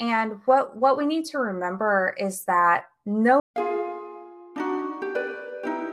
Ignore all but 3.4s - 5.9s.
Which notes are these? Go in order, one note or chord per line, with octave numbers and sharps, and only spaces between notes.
F4 G#4 F5
D4 D#4 F#4
G4
B4 D5
D#4 E4 G4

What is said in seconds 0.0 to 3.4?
And what what we need to remember is that no